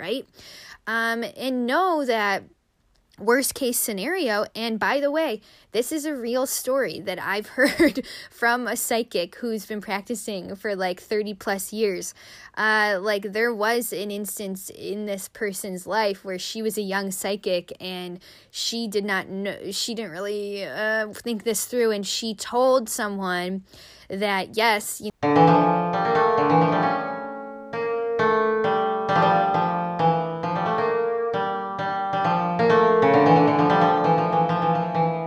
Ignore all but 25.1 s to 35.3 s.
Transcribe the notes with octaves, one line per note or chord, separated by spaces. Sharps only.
D3
E3
F3
G3
A#3
A3
D3
E3
F3
G3
C#4
A#3
A3
G3
G3
F3
G3
F3
E3
F3
G3
A3
A#3
G3
G3
G3
F3
A#3
A3
C#3
D3
E3
D3
D3
F3
G3
F3
E3
F3
E3
F3
E3
F3
E3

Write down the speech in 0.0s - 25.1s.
right? Um, and know that worst case scenario. And by the way, this is a real story that I've heard from a psychic who's been practicing for like 30 plus years. Uh, like, there was an instance in this person's life where she was a young psychic and she did not know, she didn't really uh, think this through. And she told someone that, yes, you